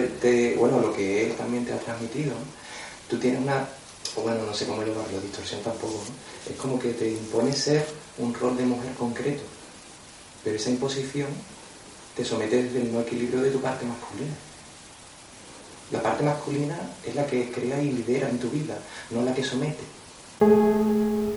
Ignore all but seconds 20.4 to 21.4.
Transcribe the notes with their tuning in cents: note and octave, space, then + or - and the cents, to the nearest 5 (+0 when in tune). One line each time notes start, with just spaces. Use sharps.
A3 -25 G#4 +0